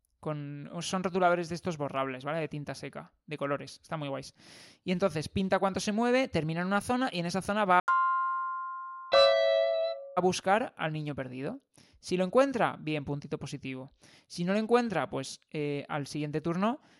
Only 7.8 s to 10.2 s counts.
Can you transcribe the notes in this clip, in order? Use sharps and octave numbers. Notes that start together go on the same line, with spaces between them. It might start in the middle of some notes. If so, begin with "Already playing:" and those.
C6 F6
C#5 E5 F5 D6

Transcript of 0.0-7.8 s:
Con, son rotuladores de estos borrables, ¿vale? De tinta seca, de colores. Está muy guays. Y entonces pinta cuánto se mueve, termina en una zona y en esa zona va